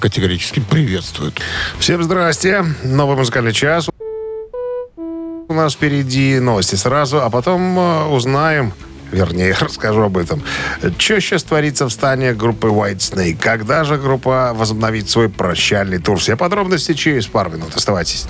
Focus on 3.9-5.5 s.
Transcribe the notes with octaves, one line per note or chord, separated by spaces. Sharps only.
A4
B4
E4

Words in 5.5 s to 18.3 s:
у нас впереди. Новости сразу, а потом э, узнаем, вернее, расскажу об этом. Что сейчас творится в стане группы White Snake? Когда же группа возобновит свой прощальный тур? Все подробности через пару минут. Оставайтесь